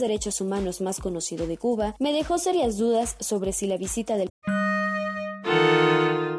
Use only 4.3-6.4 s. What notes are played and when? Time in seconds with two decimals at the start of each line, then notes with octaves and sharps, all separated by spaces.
4.47 G3 D#5 F#6
5.44 D#3 E3 F4 A4 F#5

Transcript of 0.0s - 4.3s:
derechos humanos más conocido de Cuba, me dejó serias dudas sobre si la visita del